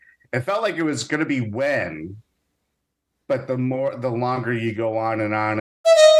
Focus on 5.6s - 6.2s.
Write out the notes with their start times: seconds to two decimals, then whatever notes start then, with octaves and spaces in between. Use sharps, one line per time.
5.85 E5
5.95 D#5